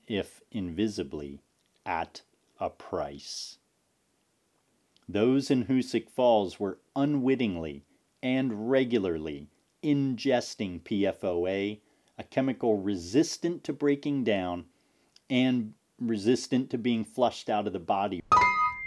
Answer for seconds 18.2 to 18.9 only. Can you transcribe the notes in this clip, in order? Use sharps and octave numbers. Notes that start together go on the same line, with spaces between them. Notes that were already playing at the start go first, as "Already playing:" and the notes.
B5 D#6 C7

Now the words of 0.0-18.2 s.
if invisibly, at a price. Those in Hoosick Falls were unwittingly and regularly ingesting PFOA, a chemical resistant to breaking down and resistant to being flushed out of the body